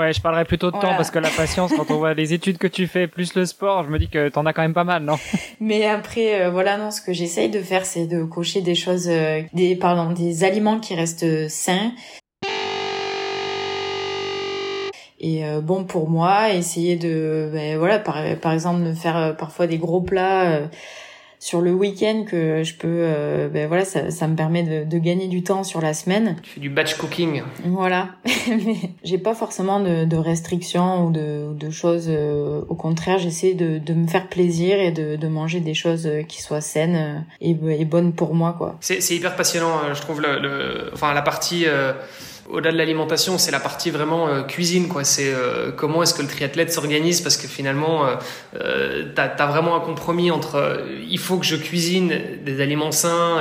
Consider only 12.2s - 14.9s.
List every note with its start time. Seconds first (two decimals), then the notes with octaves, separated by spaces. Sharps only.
12.43 G4 A4